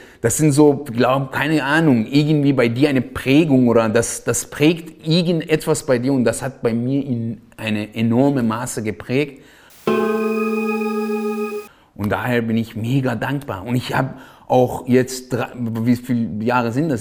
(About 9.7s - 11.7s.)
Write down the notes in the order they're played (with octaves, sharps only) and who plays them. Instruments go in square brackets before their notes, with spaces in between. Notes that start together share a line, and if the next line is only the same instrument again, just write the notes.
[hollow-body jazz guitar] A3 [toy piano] F#4 [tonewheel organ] G#4 D#6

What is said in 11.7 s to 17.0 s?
und daher bin ich mega dankbar und ich habe auch jetzt, wie viele Jahre sind das?